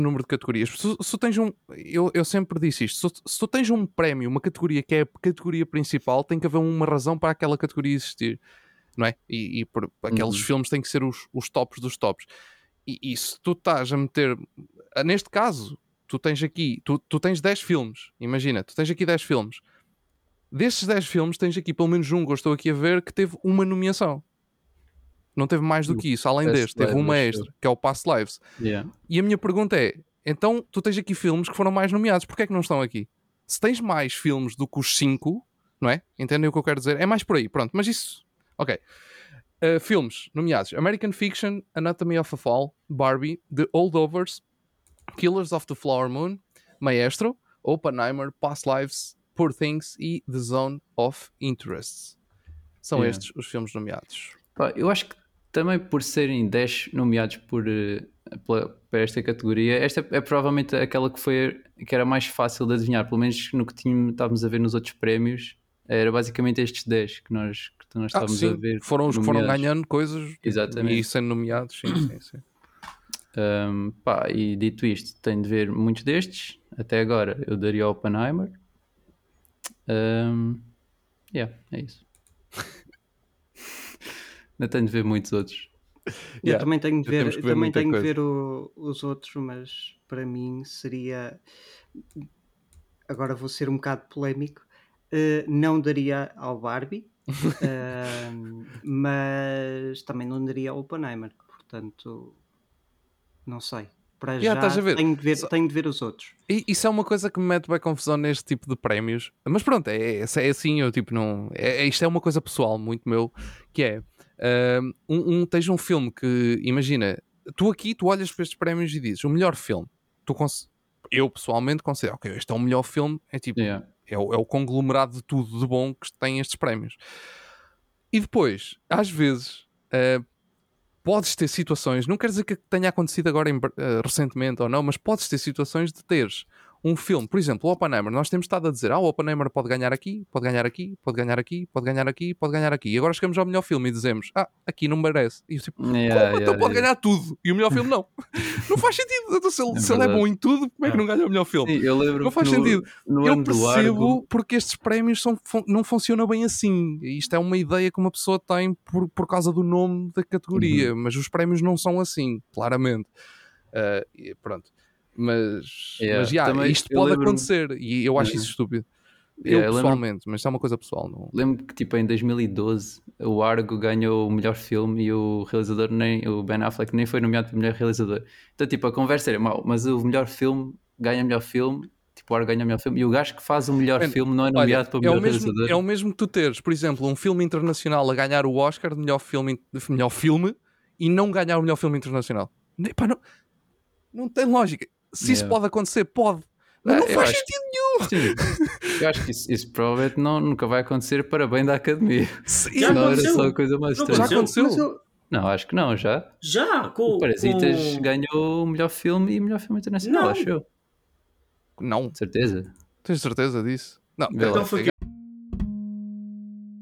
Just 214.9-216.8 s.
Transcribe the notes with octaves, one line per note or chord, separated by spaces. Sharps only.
A#3
F#3
G#3